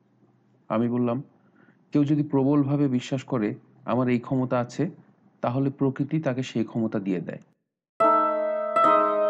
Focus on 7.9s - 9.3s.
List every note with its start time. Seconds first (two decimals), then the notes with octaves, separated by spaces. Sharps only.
8.00 A3 D#4 E5
8.76 E5
8.84 G#3 D#4 D#5